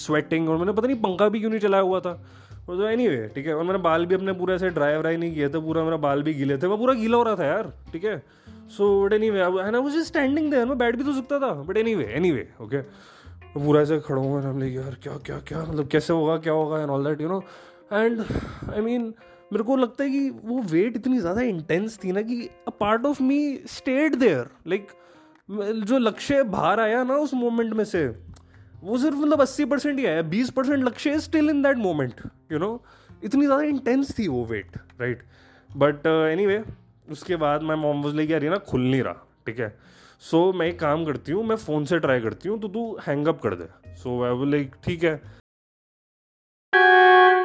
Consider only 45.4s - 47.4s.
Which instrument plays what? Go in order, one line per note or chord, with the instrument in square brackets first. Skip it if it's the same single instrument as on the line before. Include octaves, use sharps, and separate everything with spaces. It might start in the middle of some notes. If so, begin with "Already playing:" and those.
[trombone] F#4 [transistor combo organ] G4 G#5